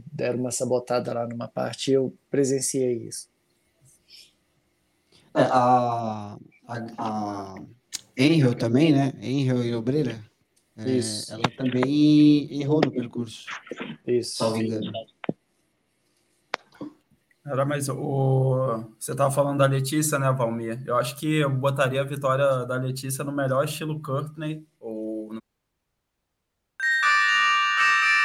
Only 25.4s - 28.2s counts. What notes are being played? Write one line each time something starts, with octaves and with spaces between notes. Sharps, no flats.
G6 A#6
D6 D#6 F#6 A6 D7
F7
D6 E6 G6 A#6 C#7 E7
D#6 A6 D7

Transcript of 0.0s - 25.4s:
Deram uma sabotada lá numa parte e eu presenciei isso. É, a, a, a também, né? Enril e Obreira. É, isso. Ela também errou no percurso. Isso. Salvo engano. Era, mas o... você estava falando da Letícia, né, Valmir? Eu acho que eu botaria a vitória da Letícia no melhor estilo Courtney, ou no